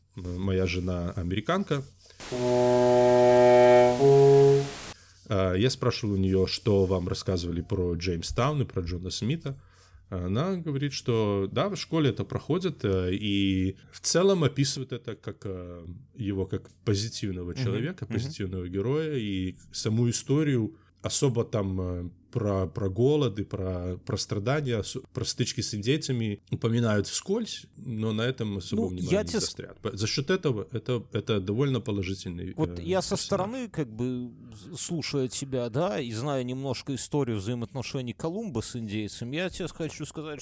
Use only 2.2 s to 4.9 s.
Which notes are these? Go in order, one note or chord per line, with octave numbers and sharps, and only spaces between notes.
B2
C#3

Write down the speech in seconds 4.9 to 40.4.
Я спрашивал у нее, что вам рассказывали про Джеймстаун и про Джона Смита. Она говорит, что да, в школе это проходит, э, и в целом описывает это как э, его как позитивного человека, позитивного героя, и саму историю особо там э, про, про голод и про, про страдания, про стычки с индейцами упоминают вскользь, но на этом особо Ну, внимания я не заостряют. По- За счет этого это, это довольно положительный Вот э, я со стороны, как бы, слушая тебя, да, и зная немножко историю взаимоотношений Колумба с индейцем, я тебе хочу сказать,